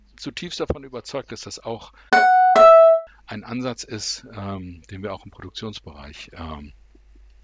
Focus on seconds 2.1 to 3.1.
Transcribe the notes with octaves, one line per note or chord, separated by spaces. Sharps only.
F#5
E5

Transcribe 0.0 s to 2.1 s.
zutiefst davon überzeugt, dass das auch